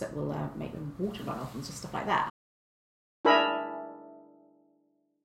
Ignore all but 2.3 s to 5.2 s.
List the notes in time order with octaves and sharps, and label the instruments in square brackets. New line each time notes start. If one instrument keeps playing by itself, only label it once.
[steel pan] D4 E4 G#4 A#4 E5 B5